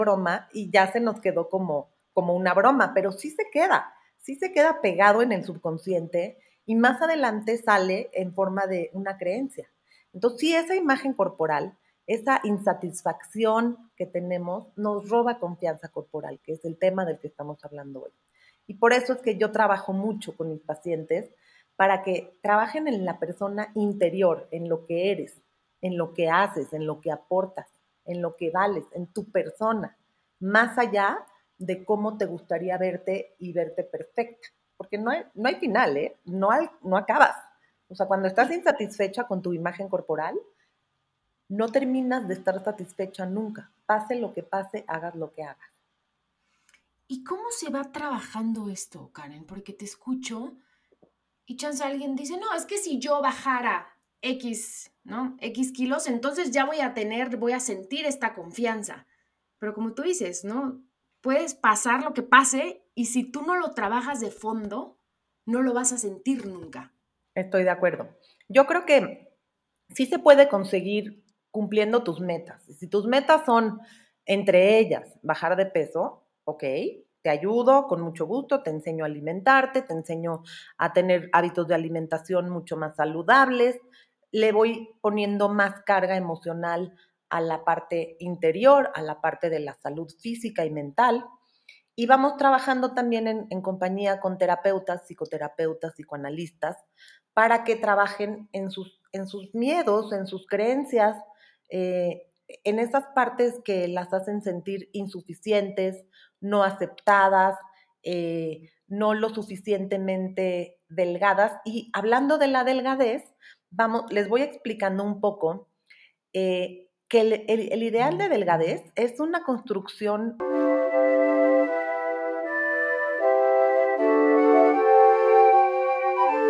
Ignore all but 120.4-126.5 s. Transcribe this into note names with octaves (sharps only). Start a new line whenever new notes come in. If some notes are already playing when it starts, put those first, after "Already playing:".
Already playing: D4 F#4 C5
E5
D4 G4 C5
E4 G4 B4
E4 B4 D5
E4 G4 C5 E5
D4 F#4 A4 C5 E5
F#5
E5
F#5
F#4 A4 C5 G5
F#4 C5
B5
D4 A4 C5 A5